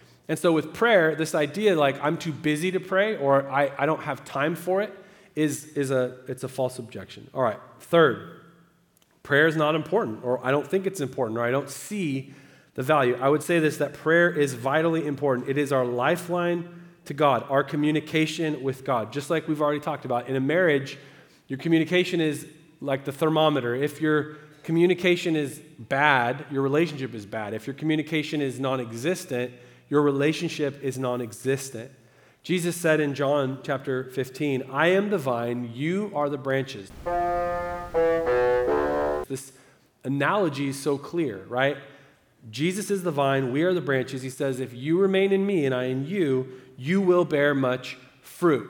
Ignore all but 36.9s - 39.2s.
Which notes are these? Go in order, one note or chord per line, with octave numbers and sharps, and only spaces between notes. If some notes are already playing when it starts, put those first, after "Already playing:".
F3
E3
B2
D2